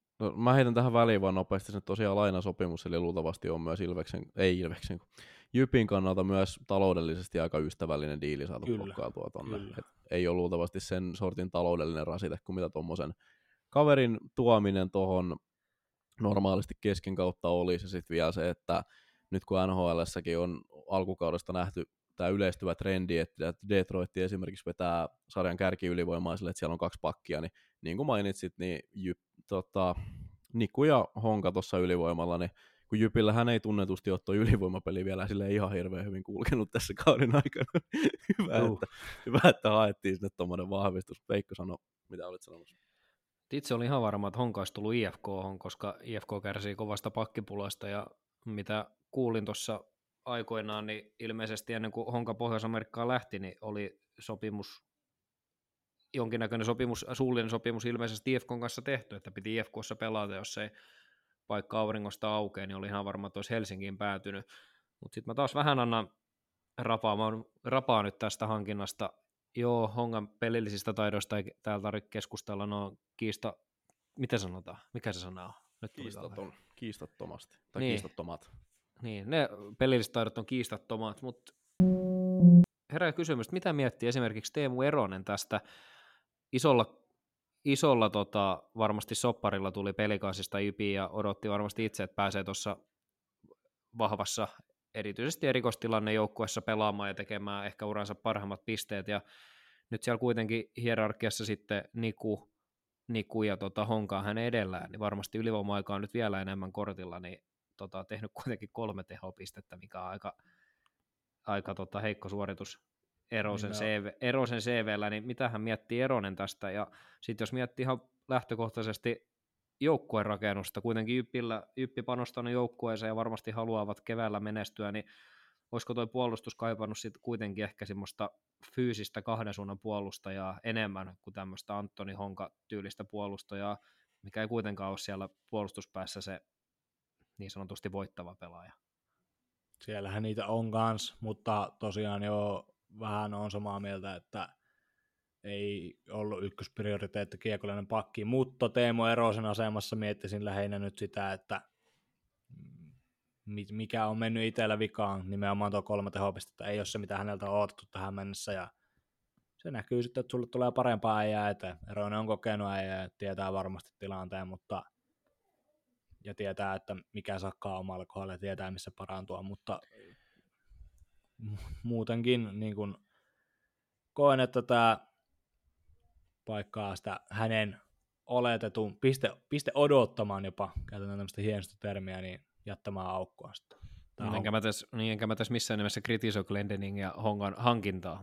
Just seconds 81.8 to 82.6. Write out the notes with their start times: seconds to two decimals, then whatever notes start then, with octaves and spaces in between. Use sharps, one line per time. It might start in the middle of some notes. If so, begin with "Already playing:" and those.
Already playing: F#3
82.40 F3